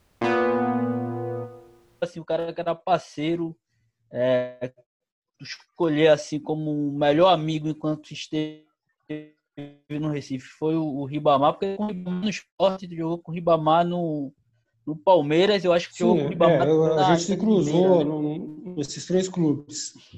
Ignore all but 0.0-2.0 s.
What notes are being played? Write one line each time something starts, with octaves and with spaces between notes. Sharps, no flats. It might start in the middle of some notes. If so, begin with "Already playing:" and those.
A#2 B3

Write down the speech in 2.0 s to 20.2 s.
assim, o cara que era parceiro, é, escolher assim como o melhor amigo enquanto esteve no Recife foi o, o Ribamar, porque com o Ribamar no esporte, jogou com o Ribamar no, no Palmeiras, eu acho que Sim, o Ribamar. É, a gente se cruzou né? nesses três clubes.